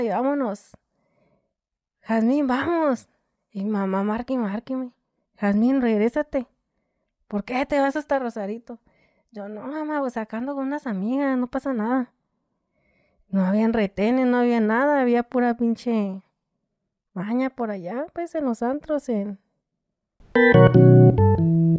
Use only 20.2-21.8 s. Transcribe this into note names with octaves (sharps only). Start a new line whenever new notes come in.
B3 A#4 G5 A5 B5
B2 D#3 F#3 A#4 C#5 F#5
B2 D#3 F#3 C#4 F#4
G2 A4
E3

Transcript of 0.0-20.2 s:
y vámonos. Jazmín, vamos. Y mamá, marque, márqueme. Jazmín, regrésate. ¿Por qué te vas hasta Rosarito? Yo, no, mamá, pues sacando con unas amigas, no pasa nada. No habían retenes, no había nada, había pura pinche maña por allá, pues en los antros, en